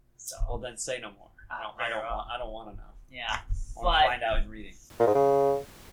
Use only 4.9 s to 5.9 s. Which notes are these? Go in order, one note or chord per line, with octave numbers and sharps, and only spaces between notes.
A#2
G#2
C#3